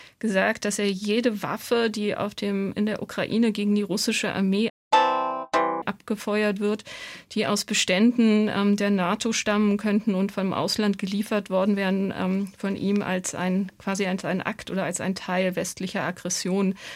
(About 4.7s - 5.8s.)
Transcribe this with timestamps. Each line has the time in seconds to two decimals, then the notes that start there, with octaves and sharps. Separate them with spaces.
4.92 E3 G3 C4 A5
5.53 E3 G3 C4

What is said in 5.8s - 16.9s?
abgefeuert wird, die aus Beständen ähm, der NATO stammen könnten und vom Ausland geliefert worden wären, ähm, von ihm als ein, quasi als ein Akt oder als ein Teil westlicher Aggression